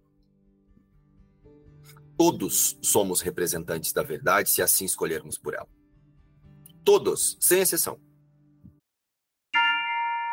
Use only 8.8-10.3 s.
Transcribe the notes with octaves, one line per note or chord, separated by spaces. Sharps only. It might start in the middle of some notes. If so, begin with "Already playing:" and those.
A#5 F6 A6 C7 D7 F7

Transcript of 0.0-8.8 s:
Todos somos representantes da verdade se assim escolhermos por ela. Todos, sem exceção.